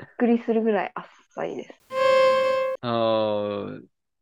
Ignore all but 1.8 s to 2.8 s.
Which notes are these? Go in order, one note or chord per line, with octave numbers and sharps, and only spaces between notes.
C5 C#5